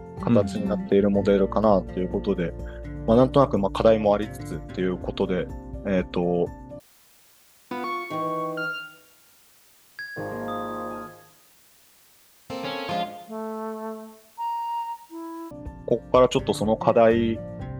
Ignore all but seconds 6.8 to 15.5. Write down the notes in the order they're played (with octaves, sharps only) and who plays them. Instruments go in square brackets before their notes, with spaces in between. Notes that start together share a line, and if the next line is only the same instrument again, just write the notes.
[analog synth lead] B3 [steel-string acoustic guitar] F4
[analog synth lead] C#6
[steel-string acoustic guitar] D#3 E3
[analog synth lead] F6
[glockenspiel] G#6
[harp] G#1 [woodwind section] A#2 D#3 F3
[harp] G#3 A#3 A#4
[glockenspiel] D#6
[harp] G#5 A5 F6
[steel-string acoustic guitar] A#3 C4 A4
[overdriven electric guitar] C#4
[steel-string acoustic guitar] F3 G#3 D4 [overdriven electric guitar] F4
[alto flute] A3
A#5
E4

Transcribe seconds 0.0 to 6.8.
形になっているモデルかなということで、まあ、なんとなくまあ課題もありつつっていうことで、えっ、と、